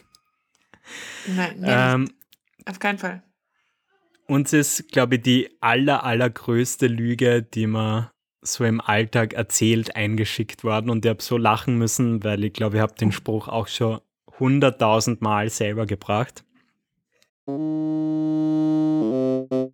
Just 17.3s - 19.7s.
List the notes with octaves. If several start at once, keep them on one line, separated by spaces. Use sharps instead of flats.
C#3
D#3
A2
C3
C3